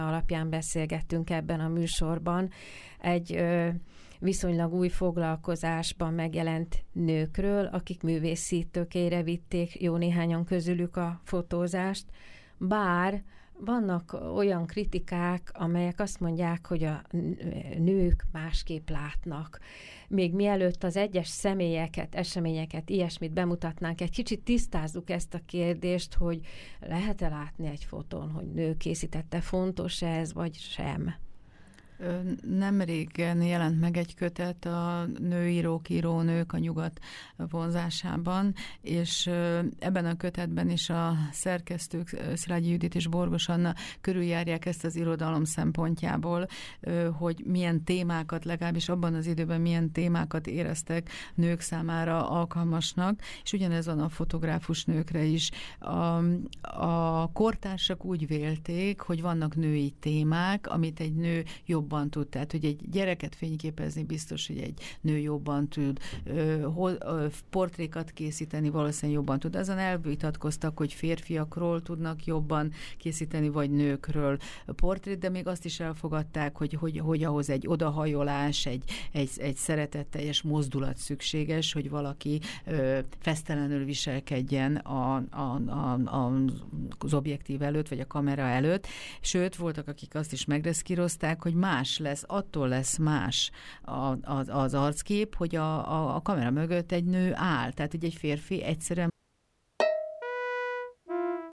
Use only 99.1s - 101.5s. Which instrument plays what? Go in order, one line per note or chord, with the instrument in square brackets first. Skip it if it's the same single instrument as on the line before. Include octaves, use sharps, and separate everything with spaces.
[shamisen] D#5 E5
[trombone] B4
[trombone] E4 [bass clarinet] F4